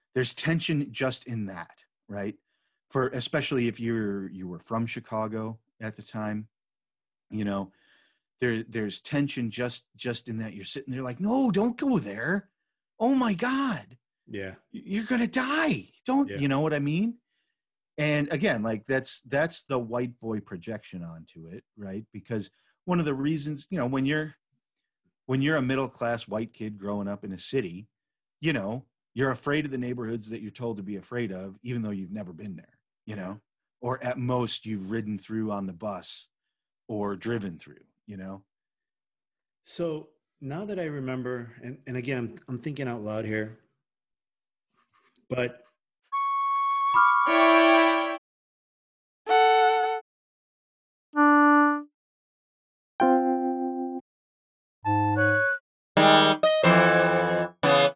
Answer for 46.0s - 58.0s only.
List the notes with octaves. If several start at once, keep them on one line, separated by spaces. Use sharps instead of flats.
C#6
B5 D6 F6
E4 C#5 D5 G5
A4 F#5
D4
C4 F4 G5
G#2 A5
C#5 F#6
D#3 G3 G#3
D#5
F2 E3 C5
C#3 E3 B3